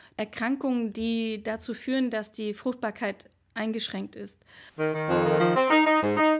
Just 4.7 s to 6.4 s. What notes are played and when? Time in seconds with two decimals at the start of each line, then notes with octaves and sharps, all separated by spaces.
4.78 D#3
4.94 D#3
5.09 F2
5.25 D#3
5.40 F3
5.56 C4
5.70 D#4
5.86 D#4
6.01 G#2
6.17 D#4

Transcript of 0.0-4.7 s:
Erkrankungen, die dazu führen, dass die Fruchtbarkeit eingeschränkt ist.